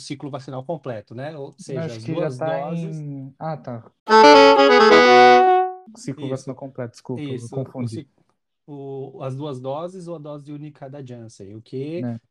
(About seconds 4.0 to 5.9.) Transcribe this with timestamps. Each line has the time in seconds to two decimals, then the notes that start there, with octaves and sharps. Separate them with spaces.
4.10 A3 A4
4.23 D4
4.34 C#4
4.58 C#4 G#4
4.69 B3
4.79 A3
4.91 E3 G#3 B3
5.07 F#4